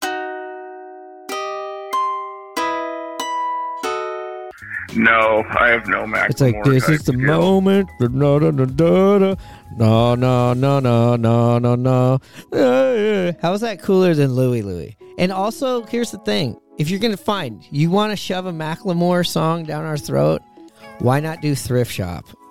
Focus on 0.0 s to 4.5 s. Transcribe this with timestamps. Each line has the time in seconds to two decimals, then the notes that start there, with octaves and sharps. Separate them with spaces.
0.02 D#4 F#4
1.29 G4 D#5
1.93 C6
2.57 E4 B4 D#5
3.20 B5
3.83 F#4 A4 D#5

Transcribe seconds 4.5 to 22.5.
No, I have no Macklemore. It's like this is the skill. moment. No no no no no no no no no no no. How's that cooler than Louie Louie? And also, here's the thing: if you're gonna find, you want to shove a Macklemore song down our throat, why not do Thrift Shop?